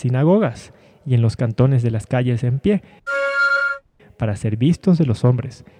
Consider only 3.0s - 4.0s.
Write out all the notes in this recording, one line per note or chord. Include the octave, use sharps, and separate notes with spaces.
C#5 F6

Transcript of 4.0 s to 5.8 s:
para ser vistos de los hombres.